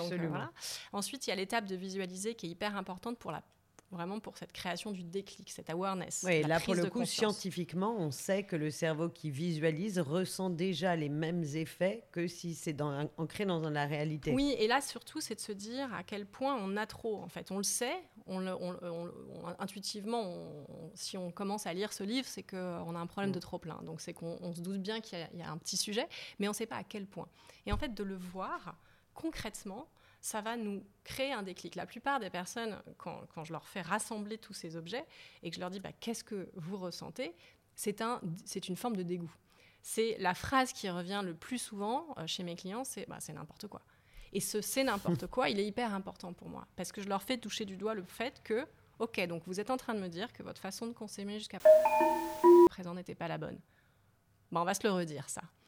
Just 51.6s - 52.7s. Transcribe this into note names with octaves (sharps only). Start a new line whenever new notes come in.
D#5
A5
E4
F4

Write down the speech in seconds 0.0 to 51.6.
Donc, euh, voilà. Ensuite, il y a l'étape de visualiser qui est hyper importante pour la vraiment pour cette création du déclic, cette awareness. Oui, là pour le coup, scientifiquement, on sait que le cerveau qui visualise ressent déjà les mêmes effets que si c'est ancré dans la réalité. Oui, et là surtout, c'est de se dire à quel point on a trop. En fait, on le sait, on intuitivement, si on commence à lire ce livre, c'est qu'on a un problème de trop plein. Donc c'est qu'on se doute bien qu'il y, y, a un petit sujet, mais on ne sait pas à quel point. Et en fait, de le voir concrètement, ça va nous créer un déclic. La plupart des personnes, quand, je leur fais rassembler tous ces objets et que je leur dis bah, qu'est-ce que vous ressentez, c'est un, une forme de dégoût. C'est la phrase qui revient le plus souvent euh, chez mes clients, c'est bah, c'est n'importe quoi. Et ce c'est n'importe quoi, il est hyper important pour moi parce que je leur fais toucher du doigt le fait que, ok, donc vous êtes en train de me dire que votre façon de consommer jusqu'à